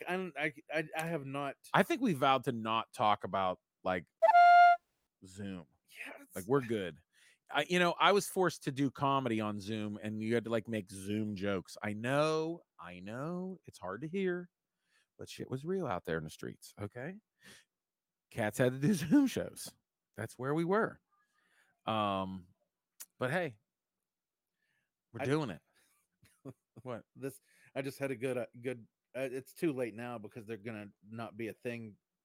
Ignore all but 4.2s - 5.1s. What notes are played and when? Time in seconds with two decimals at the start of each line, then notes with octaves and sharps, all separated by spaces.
4.22 E5
4.27 A5
4.33 F5